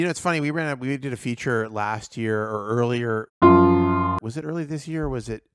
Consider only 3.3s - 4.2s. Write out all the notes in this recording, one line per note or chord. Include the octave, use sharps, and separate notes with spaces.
F#2 F3 F4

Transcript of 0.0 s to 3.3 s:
know, it's funny. We ran a, we did a feature last year or earlier.